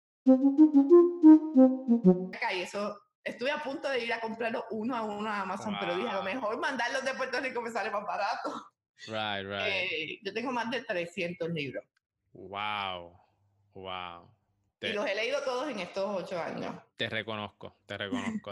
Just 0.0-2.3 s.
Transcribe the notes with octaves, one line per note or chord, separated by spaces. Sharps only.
C4
C#4
D#4
C#4
F4
D#4
C4
A#3
F#3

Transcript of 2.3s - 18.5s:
acá. Y eso, estuve a punto de ir a comprarlos uno a uno a Amazon, pero dije, a lo mejor mandarlos de Puerto Rico me sale más barato. Right, right. Eh, yo tengo más de 300 libros. Wow, wow. Y los he leído todos en estos ocho años. Te reconozco, te reconozco,